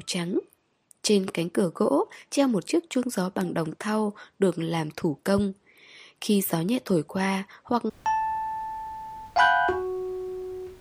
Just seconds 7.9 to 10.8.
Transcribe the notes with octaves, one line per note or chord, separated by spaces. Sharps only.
A5
F5 F#5 G#5 B5 F#6 G6
F#4